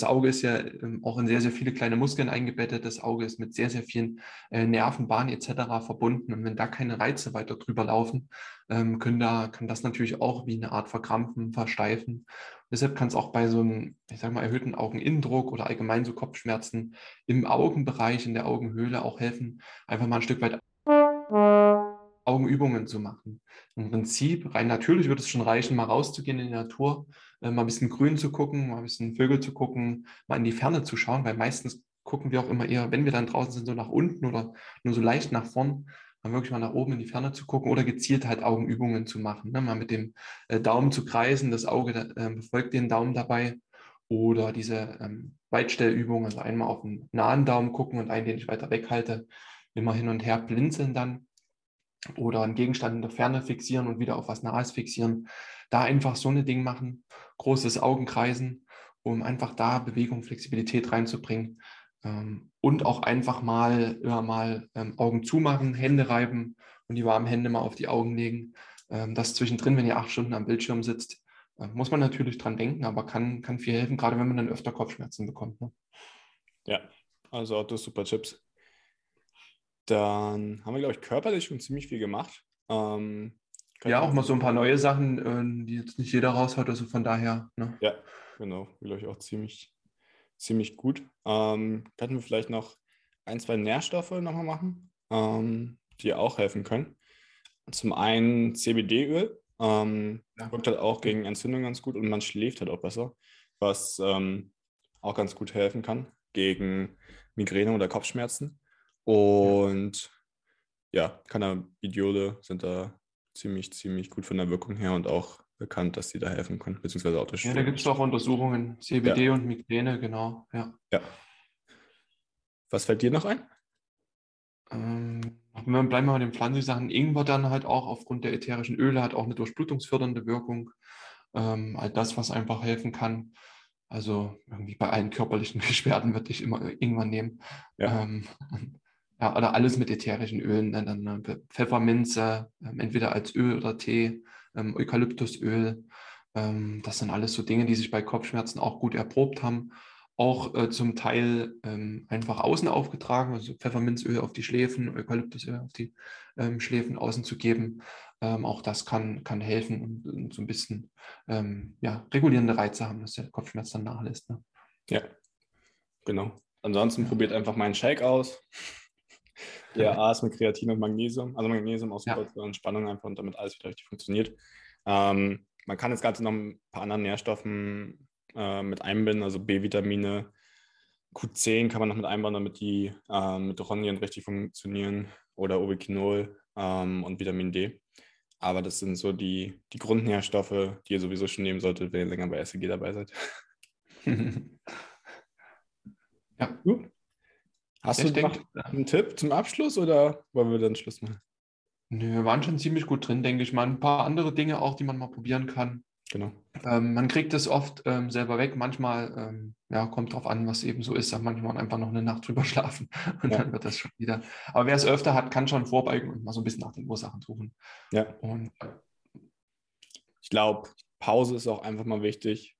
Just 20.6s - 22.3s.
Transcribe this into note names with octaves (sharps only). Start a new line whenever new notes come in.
D4
G#3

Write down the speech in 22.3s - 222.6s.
Augenübungen zu machen. Im Prinzip, rein natürlich wird es schon reichen, mal rauszugehen in die Natur, äh, mal ein bisschen grün zu gucken, mal ein bisschen Vögel zu gucken, mal in die Ferne zu schauen, weil meistens gucken wir auch immer eher, wenn wir dann draußen sind, so nach unten oder nur so leicht nach vorn, mal wirklich mal nach oben in die Ferne zu gucken oder gezielt halt Augenübungen zu machen. Ne? Mal mit dem äh, Daumen zu kreisen, das Auge äh, befolgt den Daumen dabei oder diese ähm, Weitstellübung, also einmal auf den nahen Daumen gucken und einen, den ich weiter weghalte, immer hin und her blinzeln dann oder einen Gegenstand in der Ferne fixieren und wieder auf was Nahes fixieren. Da einfach so eine Ding machen, großes Augenkreisen, um einfach da Bewegung, Flexibilität reinzubringen. Ähm, und auch einfach mal, immer mal ähm, Augen zumachen, Hände reiben und die warmen Hände mal auf die Augen legen. Ähm, das zwischendrin, wenn ihr acht Stunden am Bildschirm sitzt, äh, muss man natürlich dran denken, aber kann, kann viel helfen, gerade wenn man dann öfter Kopfschmerzen bekommt. Ne? Ja, also auch das super Chips. Dann haben wir, glaube ich, körperlich schon ziemlich viel gemacht. Ähm, ja, auch mal so ein paar neue Sachen, äh, die jetzt nicht jeder raushaut, also von daher. Ne? Ja, genau, glaube ich auch ziemlich, ziemlich gut. Ähm, könnten wir vielleicht noch ein, zwei Nährstoffe nochmal machen, ähm, die auch helfen können. Zum einen CBD-Öl, ähm, ja. wirkt halt auch gegen Entzündung ganz gut und man schläft halt auch besser, was ähm, auch ganz gut helfen kann gegen Migräne oder Kopfschmerzen. Und ja, ja Cannabidiole sind da ziemlich, ziemlich gut von der Wirkung her und auch bekannt, dass sie da helfen können, beziehungsweise auch das Ja, da gibt es auch Untersuchungen, CBD ja. und Migräne, genau, ja. Ja. Was fällt dir noch ein? Ähm, bleiben wir mit den Pflanzensachen. Ingwer dann halt auch aufgrund der ätherischen Öle hat auch eine durchblutungsfördernde Wirkung. Ähm, all das, was einfach helfen kann. Also irgendwie bei allen körperlichen Beschwerden würde ich immer Ingwer nehmen. Ja. Ähm, ja, oder alles mit ätherischen Ölen, dann, dann Pfefferminze, ähm, entweder als Öl oder Tee, ähm, Eukalyptusöl. Ähm, das sind alles so Dinge, die sich bei Kopfschmerzen auch gut erprobt haben. Auch äh, zum Teil ähm, einfach außen aufgetragen, also Pfefferminzöl auf die Schläfen, Eukalyptusöl auf die ähm, Schläfen außen zu geben. Ähm, auch das kann, kann helfen und, und so ein bisschen ähm, ja, regulierende Reize haben, dass der Kopfschmerz dann nachlässt. Ne? Ja, genau. Ansonsten ja. probiert einfach meinen Shake aus. Der A ist mit Kreatin und Magnesium, also Magnesium aus ja. Entspannung einfach und damit alles wieder richtig funktioniert. Ähm, man kann das Ganze noch ein paar anderen Nährstoffen äh, mit einbinden, also B-Vitamine, Q10 kann man noch mit einbauen, damit die äh, Mitochondrien richtig funktionieren oder Ubiquinol ähm, und Vitamin D. Aber das sind so die, die Grundnährstoffe, die ihr sowieso schon nehmen solltet, wenn ihr länger bei SEG dabei seid. ja. Gut. Hast ich du denke, noch einen Tipp zum Abschluss oder wollen wir dann Schluss machen? Nö, wir waren schon ziemlich gut drin, denke ich mal. Ein paar andere Dinge auch, die man mal probieren kann. Genau. Ähm, man kriegt es oft ähm, selber weg. Manchmal ähm, ja, kommt drauf an, was eben so ist. Manchmal einfach noch eine Nacht drüber schlafen und ja. dann wird das schon wieder. Aber wer es öfter hat, kann schon vorbeugen und mal so ein bisschen nach den Ursachen suchen. Ja. Und ich glaube, Pause ist auch einfach mal wichtig.